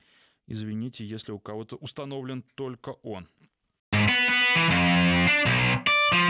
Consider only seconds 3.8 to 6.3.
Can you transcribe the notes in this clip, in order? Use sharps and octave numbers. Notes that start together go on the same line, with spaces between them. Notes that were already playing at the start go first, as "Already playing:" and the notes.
G#2
B3
B3
E3
F2
D4
B1
D5
F3